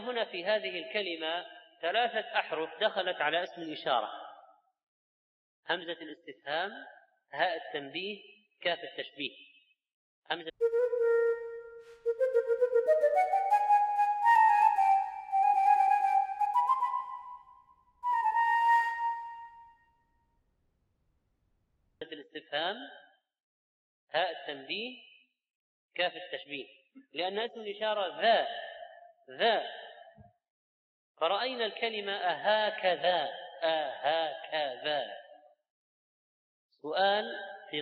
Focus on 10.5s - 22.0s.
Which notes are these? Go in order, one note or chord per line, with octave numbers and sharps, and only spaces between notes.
A#4
A#4
B4
A#4
A#4
C5
A#4
A#4
B4
A#4
D#5
D5
F#5
G5
G#5
G#5
G#5
A#5
A5
G#5
A5
G5
G5
G#5
G5
G#5
G5
G#5
G5
G#5
B5
C6
B5
B5
A#5
A5
A#5